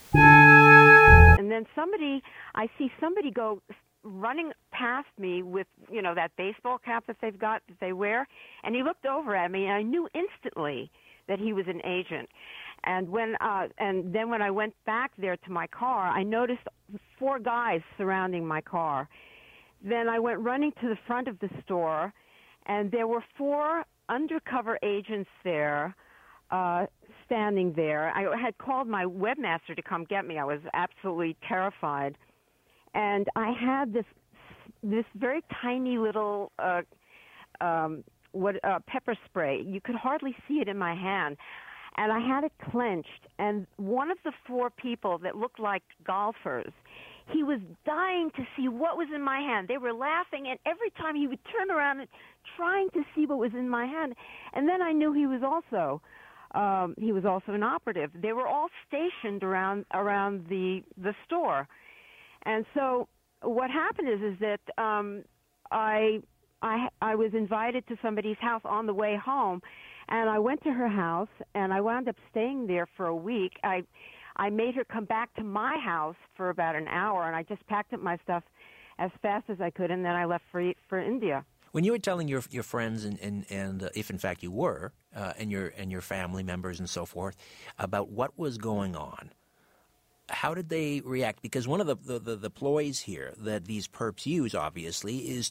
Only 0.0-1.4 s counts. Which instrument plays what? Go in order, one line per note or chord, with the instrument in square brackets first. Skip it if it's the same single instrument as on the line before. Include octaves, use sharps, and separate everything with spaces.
[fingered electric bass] D3 [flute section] A4 G#5
[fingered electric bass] D#1 E2